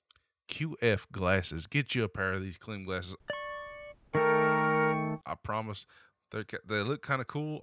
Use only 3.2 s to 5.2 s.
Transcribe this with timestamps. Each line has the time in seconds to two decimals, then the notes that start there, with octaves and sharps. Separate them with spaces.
3.30 D5 C#6
4.15 D#3 A3 A4 A#4 G5 C#6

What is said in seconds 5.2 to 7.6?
I promise they they look kind of cool.